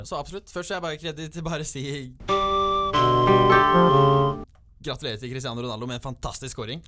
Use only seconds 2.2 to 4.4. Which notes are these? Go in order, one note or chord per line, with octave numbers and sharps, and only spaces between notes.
G3 D6
B2 D3 E5 C6
G3
A3 G4 A4
F3
C#3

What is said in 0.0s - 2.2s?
så absolutt. Først vil jeg bare, bare si